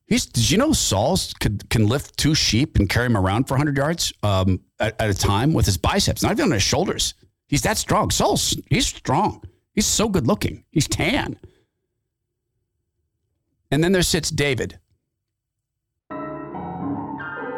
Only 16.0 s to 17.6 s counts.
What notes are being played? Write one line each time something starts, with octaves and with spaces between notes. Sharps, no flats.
C#2 D3 D#4 B5 E6 A#6
F1 F#5 A#5
D2 G#2 C#3 C6
A5 A#5
D#6 F6 G6 A6
C4 A4 B4 C5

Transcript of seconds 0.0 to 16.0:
He's, did you know Saul could, can lift two sheep and carry them around for 100 yards um, at, at a time with his biceps, not even on his shoulders? He's that strong. Saul's, he's strong. He's so good looking. He's tan. And then there sits David,